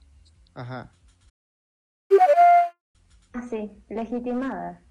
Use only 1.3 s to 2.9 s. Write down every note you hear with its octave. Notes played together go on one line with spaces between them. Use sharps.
G4
F#5
D5
F5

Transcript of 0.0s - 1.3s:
Ajá.